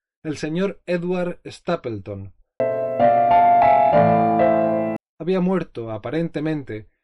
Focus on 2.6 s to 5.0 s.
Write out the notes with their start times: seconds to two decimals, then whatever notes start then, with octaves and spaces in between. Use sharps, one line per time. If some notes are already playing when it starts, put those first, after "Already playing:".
Already playing: B2 A4 C5 E5
2.99 B2 D5 F5
3.31 F5 A5
3.62 E5 G#5
3.92 A2 E3 D5 F5
4.39 C5 E5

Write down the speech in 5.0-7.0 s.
había muerto aparentemente